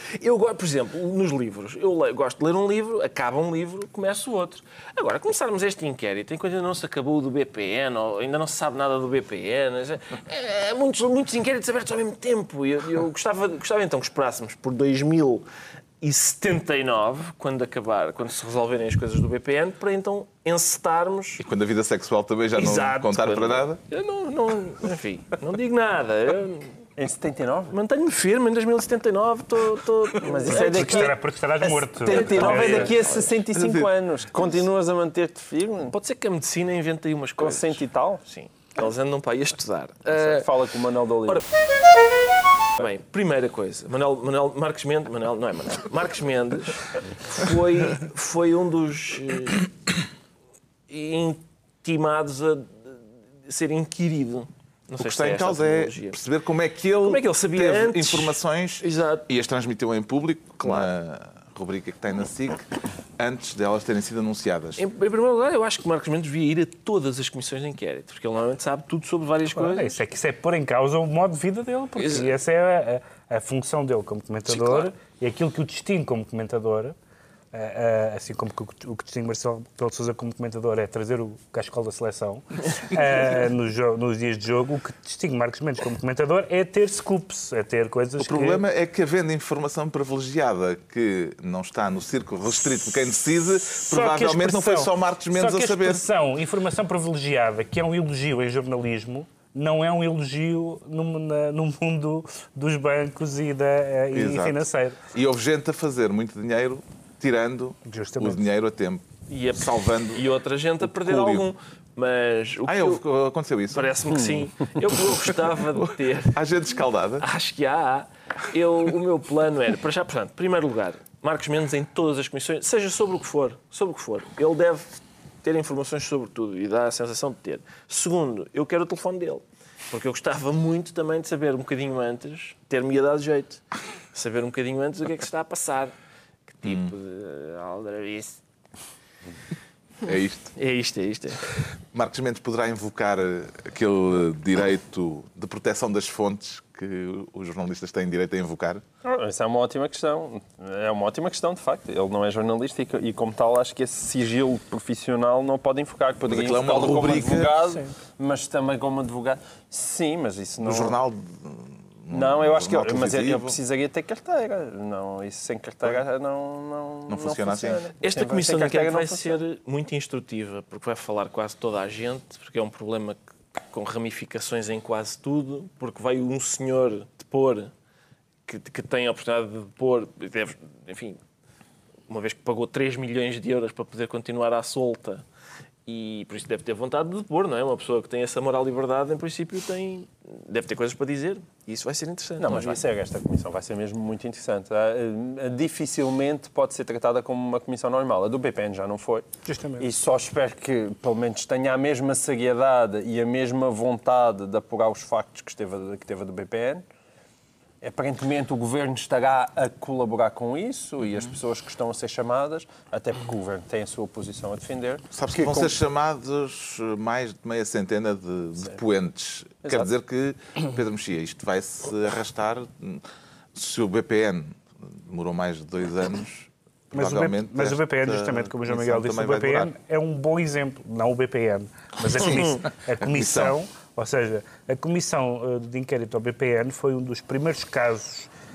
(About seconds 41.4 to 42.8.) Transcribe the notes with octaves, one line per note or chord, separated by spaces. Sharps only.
D#5
C#5
F5
A#4
B4
F#5
C#6
A5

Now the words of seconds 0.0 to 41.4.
Eu, por exemplo, nos livros, eu le- gosto de ler um livro, acaba um livro, começa outro. Agora, começarmos este inquérito, enquanto ainda não se acabou do BPN, ou ainda não se sabe nada do BPN, já- é, é muitos, muitos inquéritos abertos ao mesmo tempo. Eu, eu gostava, gostava então que esperássemos por 2079, quando acabar, quando se resolverem as coisas do BPN, para então encetarmos E quando a vida sexual também já não Exato, contar quando- para nada. Eu não, não, enfim, não digo nada. Eu Em 79? mantenho-me firme em 2079. Tô, tô... Mas isso é Porque, daqui estará, porque estarás morto. 79 é daqui a 65 anos. Continuas a manter-te firme? Pode ser que a medicina invente aí umas Com coisas. 100 e tal? Sim. Eles andam para aí a estudar. Ah, Fala com o Manuel de Oliveira.